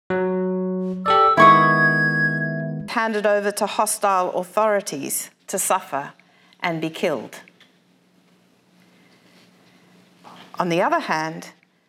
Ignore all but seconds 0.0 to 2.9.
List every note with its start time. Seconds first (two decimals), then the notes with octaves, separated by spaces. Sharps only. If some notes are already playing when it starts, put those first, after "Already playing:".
0.10 F#3
1.06 G4 A4 D5 E6
1.37 D#3 G#3 B3 E4 C#6 D#6 G#6